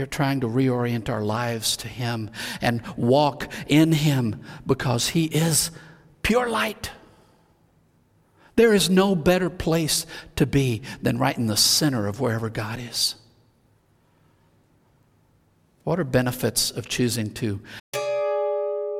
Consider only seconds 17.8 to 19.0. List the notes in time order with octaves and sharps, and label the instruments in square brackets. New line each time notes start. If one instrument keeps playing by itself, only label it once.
[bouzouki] G#4 D5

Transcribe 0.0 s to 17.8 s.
are trying to reorient our lives to Him and walk in Him because He is pure light. There is no better place to be than right in the center of wherever God is. What are benefits of choosing to